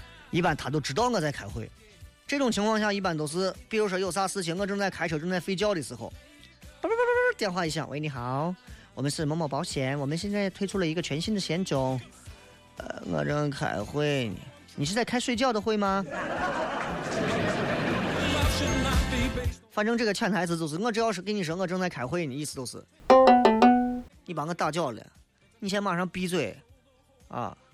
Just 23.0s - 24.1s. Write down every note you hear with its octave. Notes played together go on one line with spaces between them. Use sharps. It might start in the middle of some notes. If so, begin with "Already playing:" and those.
C4
B3
A3
B3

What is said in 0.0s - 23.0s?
一般他都知道我在开会。这种情况下，一般都是比如说有啥事情，我正在开车，正在睡觉的时候，叭叭叭叭叭，电话一响，喂，你好，我们是某某保险，我们现在推出了一个全新的险种。呃，我正开会呢，你是在开睡觉的会吗？反正这个潜台词就是，我只要是跟你说我正在开会呢，意思都是